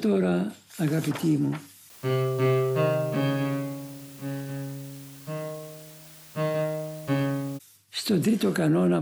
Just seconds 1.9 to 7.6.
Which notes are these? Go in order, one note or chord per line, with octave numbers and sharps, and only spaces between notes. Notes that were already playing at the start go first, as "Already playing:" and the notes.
C3
C3
D#3
C#3
C#3
D#3
D#3
C#3